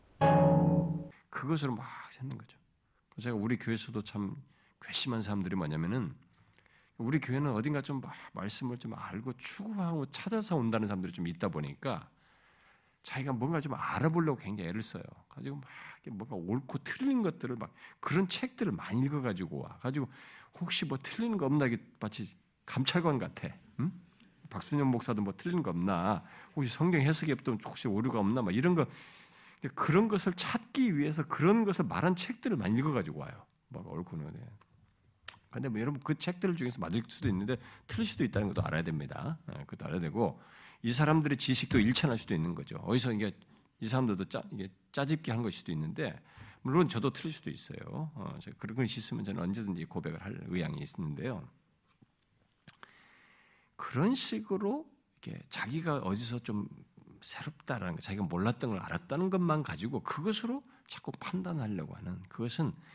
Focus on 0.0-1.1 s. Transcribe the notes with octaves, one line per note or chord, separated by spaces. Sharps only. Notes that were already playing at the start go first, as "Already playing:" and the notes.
F2 D3 D#3 C#5 G#5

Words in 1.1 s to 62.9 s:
그것으로 막 찾는 거죠. 제가 우리 교회에서도 참 괘씸한 사람들이 뭐냐면은 우리 교회는 어딘가 좀 말씀을 좀 알고 추구하고 찾아서 온다는 사람들이 좀 있다 보니까 자기가 뭔가 좀 알아보려고 굉장히 애를 써요. 가지고 막 뭔가 옳고 틀린 것들을 막 그런 책들을 많이 읽어가지고 와. 가지고 혹시 뭐 틀리는 거 없나 이게 마치 감찰관 같아. 응? 박순영 목사도 뭐 틀린 거 없나? 혹시 성경 해석에 또 혹시 오류가 없나? 막 이런 거 그런 것을 찾기 위해서 그런 것을 말한 책들을 많이 읽어가지고 와요. 막 옳고는. 근데 뭐 여러분 그 책들 중에서 맞을 수도 있는데 틀릴 수도 있다는 것도 알아야 됩니다. 예, 그것도 알아야 되고 이 사람들의 지식도 일천할 수도 있는 거죠. 어디서 이게 이 사람들도 짜, 이게 짜집기 한 것일 수도 있는데 물론 저도 틀릴 수도 있어요. 어, 그런 것이 있으면 저는 언제든지 고백을 할 의향이 있는데요. 그런 식으로 이렇게 자기가 어디서 좀 새롭다라는 거, 자기가 몰랐던 걸 알았다는 것만 가지고 그것으로 자꾸 판단하려고 하는 그것은